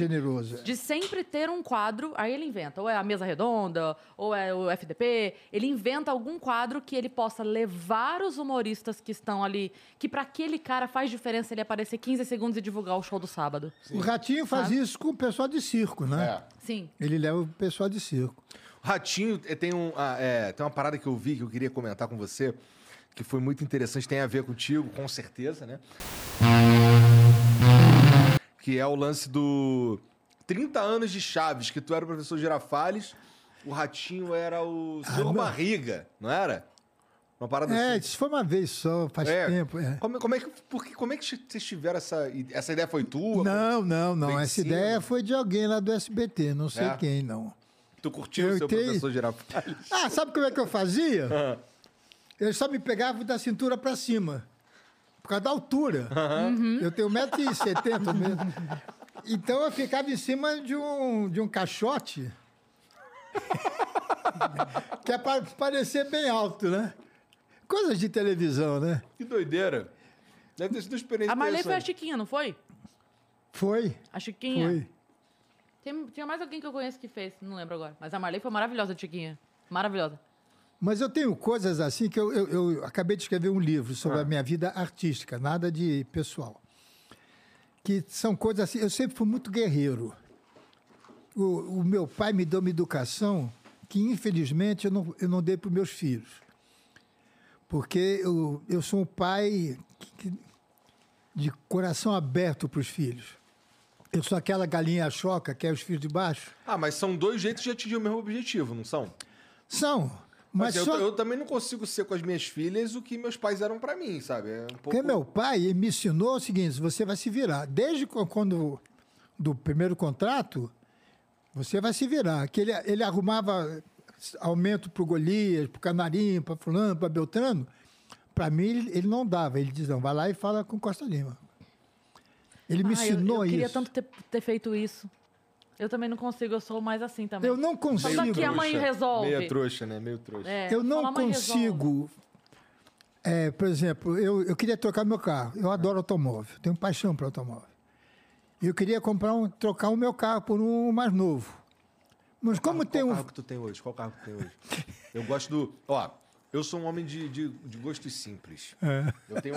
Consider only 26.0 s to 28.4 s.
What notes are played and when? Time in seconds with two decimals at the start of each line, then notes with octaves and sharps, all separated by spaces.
26.41 A#2
27.61 B2
27.78 E3
27.88 D#3
27.98 D3
28.10 C#3
28.21 C3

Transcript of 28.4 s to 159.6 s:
Que é o lance do 30 anos de Chaves, que tu era o professor Girafales, o Ratinho era o Senhor não. Barriga, não era? Uma parada É, assim. isso foi uma vez só, faz É. tempo. é. Como, como é que, porque, como é que vocês tiveram essa... Essa ideia foi tua? Não, não, não. Essa cima? ideia foi de alguém lá do SBT, não sei É? quem, não. Tu curtiu o Eu seu tenho- professor Girafales? Ah, sabe como é que eu fazia? Ah. Eu só me pegava da cintura para cima. Por causa da altura. Eu tenho 1,70m mesmo. Então eu ficava em cima de um, de um caixote. que é para parecer bem alto, né? Coisas de televisão, né? Que doideira. Deve ter sido uma experiência A Marley foi a. Chiquinha, não foi? Foi. A Chiquinha. Foi. Tem- tinha mais alguém que eu conheço que fez, não lembro agora. Mas a Marley foi maravilhosa, Tiquinha. Maravilhosa. Mas eu tenho coisas assim que eu, eu- eu acabei de escrever um livro sobre a minha vida artística, nada de pessoal. Que são coisas assim. Eu sempre fui muito guerreiro. O, o meu pai me deu uma educação que, infelizmente, eu não, eu não dei para os meus filhos. Porque eu, eu sou um pai que- de coração aberto para os filhos. Eu sou aquela galinha choca, que é os filhos de baixo. Ah, mas são dois jeitos de atingir o mesmo objetivo, não são? São. Mas, Mas, eu, só... eu também não consigo ser com as minhas filhas o que meus pais eram pra mim, sabe? É um pouco... Porque meu pai me ensinou o seguinte: você vai se virar. Desde qu- quando do primeiro contrato, você vai se virar. Que ele, ele arrumava aumento para o Golias, para o Canarinho, para Fulano, para Beltrano. Para mim, ele, ele não dava. Ele dizia: não, vai lá e fala com Costa Lima. Ele me Ah, eu- ensinou eu, queria isso. tanto ter, ter feito isso. Eu também não consigo, eu sou mais assim também. Eu não consigo. Só que a mãe resolve. Meia trouxa, né? Meio trouxa. É, Eu não consigo. é, por exemplo, eu, eu queria trocar meu carro. Eu adoro automóvel, tenho paixão por automóvel. E eu queria comprar um, trocar o meu carro por um mais novo. Mas como Qual tem um. carro que tu tem hoje? Qual carro que tu tem hoje? Eu gosto do... Ó, eu sou um homem de, de, de gostos simples. É. Eu tenho...